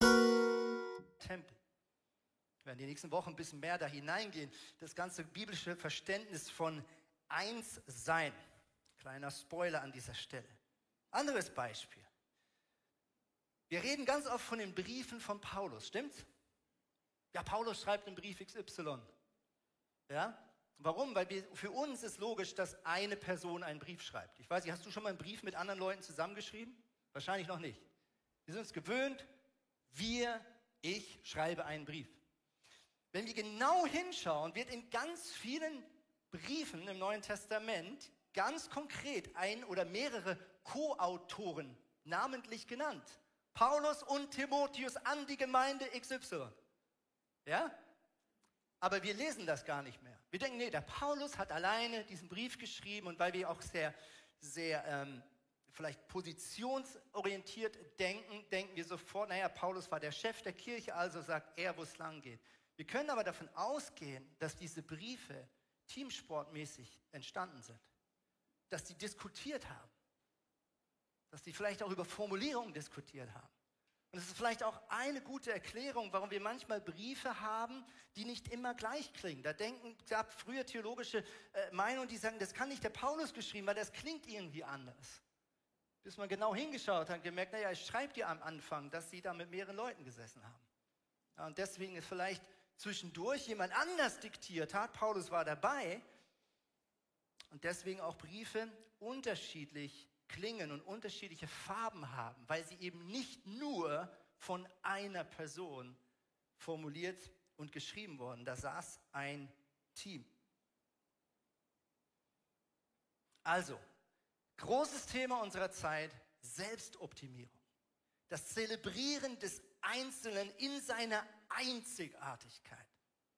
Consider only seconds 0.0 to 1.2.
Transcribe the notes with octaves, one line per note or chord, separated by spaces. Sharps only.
A#3 F#4 A#4 B4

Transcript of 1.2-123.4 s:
Tempel. Wir werden die nächsten Wochen ein bisschen mehr da hineingehen. Das ganze biblische Verständnis von Einssein. Kleiner Spoiler an dieser Stelle. Anderes Beispiel. Wir reden ganz oft von den Briefen von Paulus, stimmt's? Ja, Paulus schreibt einen Brief XY. Ja? Warum? Weil wir, für uns ist logisch, dass eine Person einen Brief schreibt. Ich weiß nicht, hast du schon mal einen Brief mit anderen Leuten zusammengeschrieben? Wahrscheinlich noch nicht. Wir sind uns gewöhnt, wir, ich schreibe einen Brief. Wenn wir genau hinschauen, wird in ganz vielen Briefen im Neuen Testament ganz konkret ein oder mehrere Co-Autoren namentlich genannt. Paulus und Timotheus an die Gemeinde XY. Ja? Aber wir lesen das gar nicht mehr. Wir denken, nee, der Paulus hat alleine diesen Brief geschrieben und weil wir auch sehr, sehr ähm, vielleicht positionsorientiert denken, denken wir sofort, naja, Paulus war der Chef der Kirche, also sagt er, wo es lang geht. Wir können aber davon ausgehen, dass diese Briefe teamsportmäßig entstanden sind, dass sie diskutiert haben, dass sie vielleicht auch über Formulierungen diskutiert haben. Und es ist vielleicht auch eine gute Erklärung, warum wir manchmal Briefe haben, die nicht immer gleich klingen. Da denken, gab früher theologische äh, Meinungen, die sagen, das kann nicht der Paulus geschrieben, weil das klingt irgendwie anders. Bis man genau hingeschaut hat und gemerkt, naja, es schreibt ihr am Anfang, dass sie da mit mehreren Leuten gesessen haben. Und deswegen ist vielleicht zwischendurch jemand anders diktiert hat. Paulus war dabei. Und deswegen auch Briefe unterschiedlich klingen und unterschiedliche Farben haben, weil sie eben nicht nur von einer Person formuliert und geschrieben wurden. Da saß ein Team. Also, großes Thema unserer Zeit, Selbstoptimierung. Das Zelebrieren des Einzelnen in seiner Einzigartigkeit.